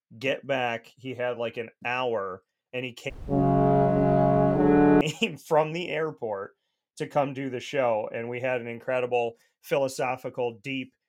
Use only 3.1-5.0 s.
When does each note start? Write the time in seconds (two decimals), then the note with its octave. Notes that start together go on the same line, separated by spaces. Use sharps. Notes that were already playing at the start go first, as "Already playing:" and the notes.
3.30 C#3 F#3 G#3
3.93 C#3
4.55 D3 F#3 G#3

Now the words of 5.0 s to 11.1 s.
came from the airport to come do the show. And we had an incredible, philosophical, deep,